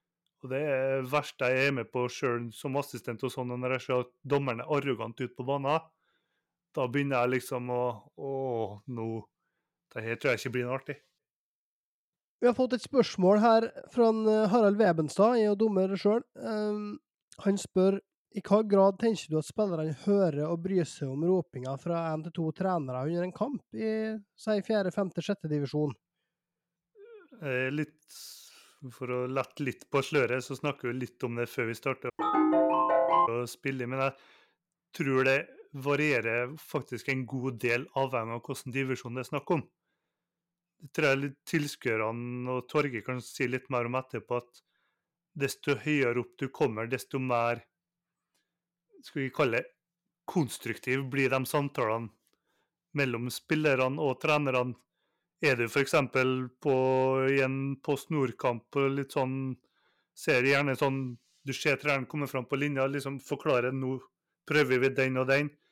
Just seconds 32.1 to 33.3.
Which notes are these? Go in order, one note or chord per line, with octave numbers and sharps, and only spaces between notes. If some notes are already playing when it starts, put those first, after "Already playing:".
E4 A#4 G#5 D#6 E6
C#4 D#4 F#4 G5
F#4 C5 E5 A5
A5 A#5 C6
A#4 C5 C#5 E5 F5 G#5
F4 F#5 G#5 B5 C6